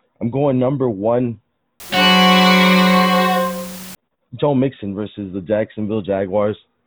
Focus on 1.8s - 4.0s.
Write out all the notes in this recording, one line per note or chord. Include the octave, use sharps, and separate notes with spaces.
F#3 D4 F#4 G#4 C5 B5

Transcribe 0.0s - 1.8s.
I'm going number one,